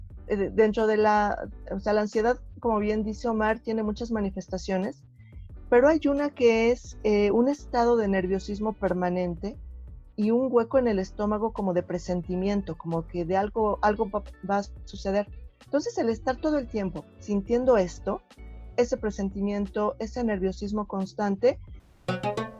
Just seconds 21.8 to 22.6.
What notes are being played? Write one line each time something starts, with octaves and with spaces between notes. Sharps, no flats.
F#3
G#3
A3